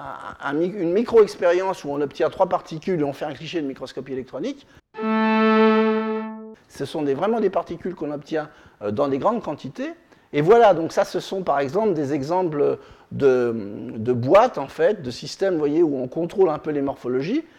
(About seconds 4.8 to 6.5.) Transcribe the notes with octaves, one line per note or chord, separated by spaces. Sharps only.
A3 A4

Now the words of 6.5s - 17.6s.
Ce sont vraiment des particules qu'on obtient euh, dans des grandes quantités. Et voilà, donc ça, ce sont par exemple des exemples de, de boîtes en fait, de systèmes, voyez, où on contrôle un peu les morphologies.